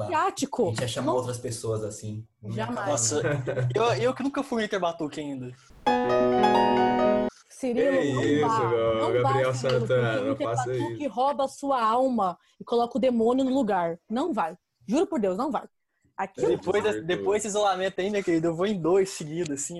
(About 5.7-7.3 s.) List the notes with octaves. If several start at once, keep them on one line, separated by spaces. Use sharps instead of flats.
B3 G#5
B2
D#5
B2
F#5
G#3
G#5
B3 A#5
B2
F#5
B2
D#5
G#3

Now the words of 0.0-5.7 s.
A ciático. gente ia chamar outras pessoas assim. Não Jamais. Nossa, não. eu, eu que nunca fui no Interbatuque ainda.